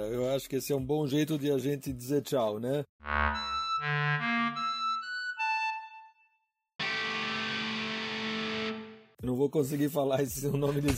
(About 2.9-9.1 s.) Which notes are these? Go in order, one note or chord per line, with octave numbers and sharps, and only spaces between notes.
D2
E6
D3
A#3
E6
F#6
A5
A3 G4